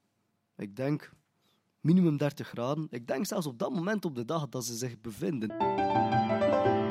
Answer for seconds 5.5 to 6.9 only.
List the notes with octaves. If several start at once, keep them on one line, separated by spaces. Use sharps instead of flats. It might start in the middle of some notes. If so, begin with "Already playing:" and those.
Already playing: E4
G3 A5
D4 G5
A5
A2 G5
A2 G5
G3 E5
D5
D4
C5
A2 G4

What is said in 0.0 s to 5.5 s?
Ik denk minimum 30 graden. Ik denk zelfs op dat moment op de dag dat ze zich bevinden.